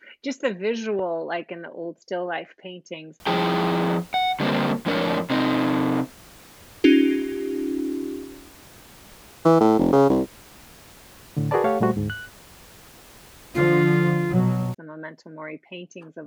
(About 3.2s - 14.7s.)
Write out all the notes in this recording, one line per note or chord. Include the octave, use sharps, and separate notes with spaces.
F3 E4 G#4 G5
F#5
D3 G3 A#3 C4
F2 A2 D4 A#4 C#5
C3 C4 D#4
C#4 D#4 F4 G4
E3
A2
F1
C#3
C2
A2 D3
F#4 G#4 A#4 B4 D5 A5
A3 G4 A4 C#5 F5 F#5
A#2 G3 A3 F#4 C5
D2 G#2
F#6
D3 F3 F4
B2 F#3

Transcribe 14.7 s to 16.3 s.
the memento mori paintings of